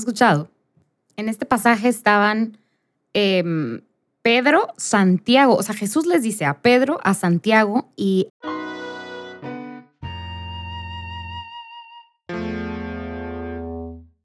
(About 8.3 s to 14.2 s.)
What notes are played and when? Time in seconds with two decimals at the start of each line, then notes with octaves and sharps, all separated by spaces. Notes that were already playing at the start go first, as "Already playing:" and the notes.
8.44 F#2 B2 D#4 B4 C6
9.42 D3 B3 B4
10.03 F2 A2 A#5
12.29 E2 F3 A3